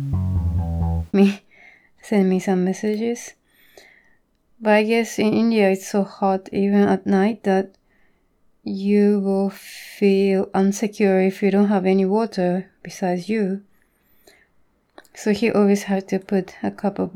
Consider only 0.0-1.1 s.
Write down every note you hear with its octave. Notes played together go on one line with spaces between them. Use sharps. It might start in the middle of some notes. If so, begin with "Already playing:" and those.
Already playing: C#3
F#2
E2
E2
E2 E3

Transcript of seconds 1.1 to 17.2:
me, send me some messages. But I guess in India it's so hot even at night that you will feel insecure if you don't have any water besides you. So he always had to put a cup of